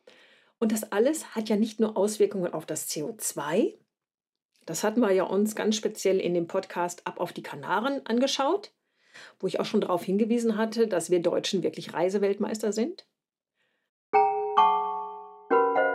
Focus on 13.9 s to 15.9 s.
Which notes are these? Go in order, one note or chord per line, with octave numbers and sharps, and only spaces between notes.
G#4 G5 A#5
F#5 A5 C#6 D6
C#4 F#4 G4 A#4 B4 B5
C5 D#5 F5 F#5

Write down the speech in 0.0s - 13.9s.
Und das alles hat ja nicht nur Auswirkungen auf das CO2. Das hatten wir ja uns ganz speziell in dem Podcast Ab auf die Kanaren angeschaut, wo ich auch schon darauf hingewiesen hatte, dass wir Deutschen wirklich Reiseweltmeister sind